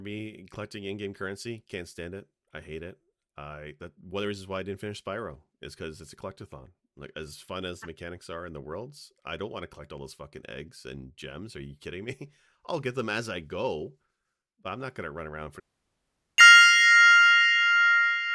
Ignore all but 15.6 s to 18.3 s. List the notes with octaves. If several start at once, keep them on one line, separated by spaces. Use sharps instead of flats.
F6 A#6 C7 F7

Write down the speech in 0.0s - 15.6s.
me, collecting in-game currency can't stand it. I hate it. I that one of the reasons why I didn't finish Spyro is because it's a collectathon. Like as fun as the mechanics are in the worlds, I don't want to collect all those fucking eggs and gems. Are you kidding me? I'll get them as I go, but I'm not gonna run around for